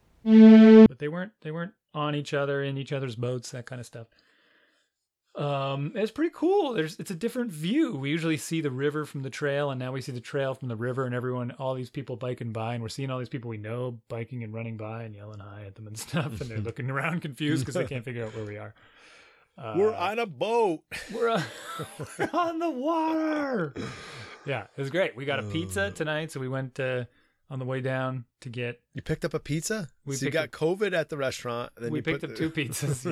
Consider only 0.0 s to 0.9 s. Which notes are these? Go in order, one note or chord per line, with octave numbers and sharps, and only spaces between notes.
A3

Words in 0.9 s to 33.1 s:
But they weren't they weren't on each other in each other's boats, that kind of stuff. Um, it's pretty cool. There's it's a different view. We usually see the river from the trail, and now we see the trail from the river, and everyone, all these people biking by, and we're seeing all these people we know biking and running by and yelling hi at them and stuff, and they're looking around confused because they can't figure out where we are. Uh, We're on a boat. we're we're on the water. Yeah, it was great. We got a pizza tonight, so we went uh, on the way down to get. You picked up a pizza? We so you picked got up- COVID at the restaurant. Then we you picked put up the- two pizzas.